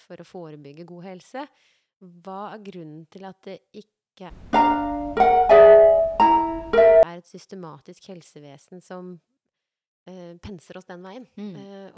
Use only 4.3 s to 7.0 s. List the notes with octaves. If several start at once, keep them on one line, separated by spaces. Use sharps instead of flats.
D4 F5 A#5
A#4 F#5
G#4 D5 E5 G#5
E4 A#5
A#4 E5